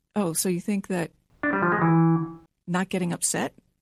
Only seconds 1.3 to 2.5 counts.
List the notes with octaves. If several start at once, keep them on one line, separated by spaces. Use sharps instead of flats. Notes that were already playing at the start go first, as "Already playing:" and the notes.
D4
G3
F3
G#3
E3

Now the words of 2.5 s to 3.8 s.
not getting upset